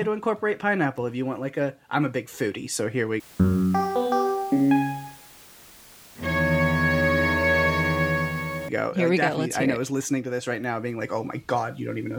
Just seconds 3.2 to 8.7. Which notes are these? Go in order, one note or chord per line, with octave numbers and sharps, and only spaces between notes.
F#2
G4
B3
G4
C#3
G#5
E2 D#3 C#5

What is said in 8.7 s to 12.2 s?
go. Here we go, let's I know it. is listening to this right now, being like, "Oh my god, you don't even know